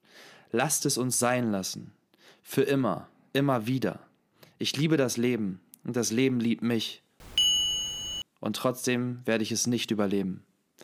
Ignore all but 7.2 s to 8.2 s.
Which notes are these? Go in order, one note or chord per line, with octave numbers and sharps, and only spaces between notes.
F#7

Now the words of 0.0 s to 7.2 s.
Lasst es uns sein lassen. Für immer. Immer wieder. Ich liebe das Leben und das Leben liebt mich